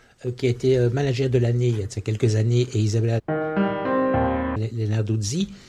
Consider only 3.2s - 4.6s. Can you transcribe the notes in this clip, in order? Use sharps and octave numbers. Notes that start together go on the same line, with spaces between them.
D#3
G3
C4
D#2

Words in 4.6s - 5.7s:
Lenarduzzi,